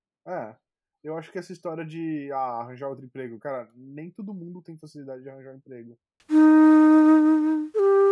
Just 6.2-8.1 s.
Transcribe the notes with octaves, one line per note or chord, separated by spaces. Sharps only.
D#4
A4
G4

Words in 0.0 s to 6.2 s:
É. Eu acho que essa história de ah, arranjar outro emprego, cara, nem todo mundo tem facilidade de arranjar um emprego